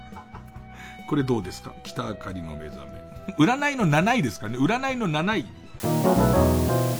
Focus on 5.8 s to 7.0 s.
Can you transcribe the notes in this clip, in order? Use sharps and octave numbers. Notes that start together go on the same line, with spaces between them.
A#2 D#3 A#3
F#3 A3 B3 C#4 F4 F#4
B1 C#3 A3 E4 A4 B4
E2 B2 E3 F#3 D#4 C#5
B2 E3 F4 C5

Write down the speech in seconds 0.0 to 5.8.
これどうですか？北あかりの目覚め。占いの7位ですかね占いの7位。